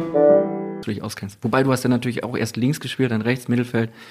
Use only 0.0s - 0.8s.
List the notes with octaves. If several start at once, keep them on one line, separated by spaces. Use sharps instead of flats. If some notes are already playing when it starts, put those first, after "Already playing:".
Already playing: E3
D3
G3